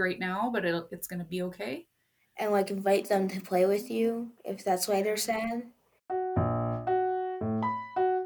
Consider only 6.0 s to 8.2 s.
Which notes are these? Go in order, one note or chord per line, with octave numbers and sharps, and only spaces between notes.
F#4
A#1
F#4
A2
B5
F#4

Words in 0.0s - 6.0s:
right now, but it'll, it's going to be okay. And like invite them to play with you if that's why they're sad.